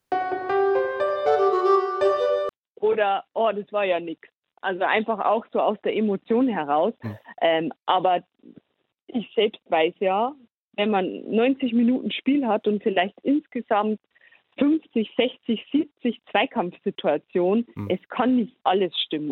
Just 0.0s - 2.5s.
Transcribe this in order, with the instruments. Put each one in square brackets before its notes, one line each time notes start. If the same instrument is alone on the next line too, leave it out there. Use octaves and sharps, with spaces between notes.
[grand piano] F#4
F#4
G4
C5
D5
[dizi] A4 [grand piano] F#5
[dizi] G4
F#4
G4
[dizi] G4 [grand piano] D5
[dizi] B4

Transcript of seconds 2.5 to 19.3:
Oder, oh, das war ja nichts. Also einfach auch so aus der Emotion heraus. Mhm. Ähm, aber ich selbst weiß ja, wenn man 90 Minuten Spiel hat und vielleicht insgesamt 50, 60, 70 Zweikampfsituationen, mhm. es kann nicht alles stimmen.